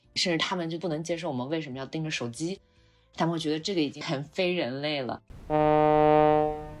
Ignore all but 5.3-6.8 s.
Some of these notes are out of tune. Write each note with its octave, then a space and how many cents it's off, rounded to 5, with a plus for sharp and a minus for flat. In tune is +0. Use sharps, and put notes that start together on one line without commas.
D#3 -45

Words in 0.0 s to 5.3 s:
甚至他们就不能接受我们为什么要盯着手机，他们会觉得这个已经很非人类了。